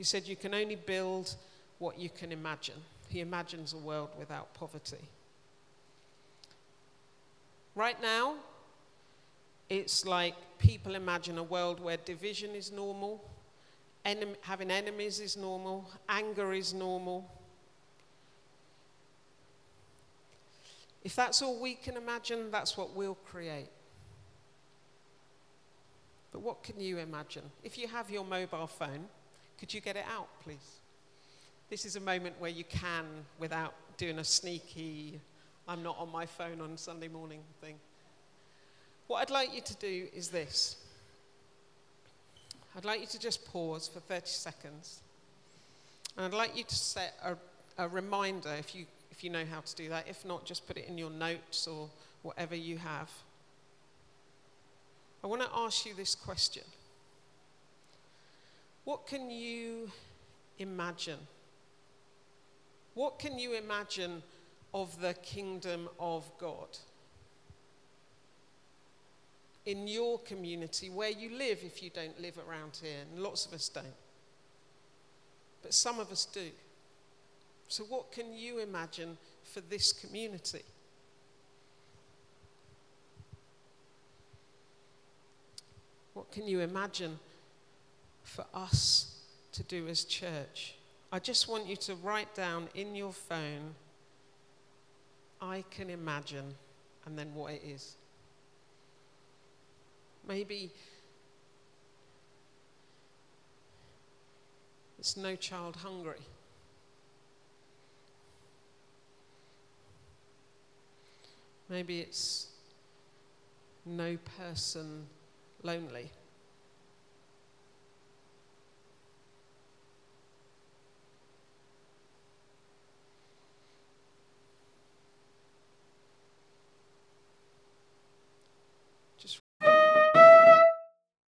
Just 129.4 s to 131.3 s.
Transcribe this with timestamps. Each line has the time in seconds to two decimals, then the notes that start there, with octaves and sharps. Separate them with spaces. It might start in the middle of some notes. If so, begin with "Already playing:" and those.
129.63 D#5
130.15 E5